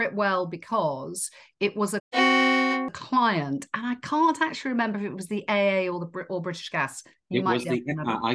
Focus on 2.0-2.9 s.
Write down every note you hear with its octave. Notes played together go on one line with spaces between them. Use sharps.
C4 F#4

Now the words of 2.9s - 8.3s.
client, and I can't actually remember if it was the AA or the or British Gas. You it might was the, I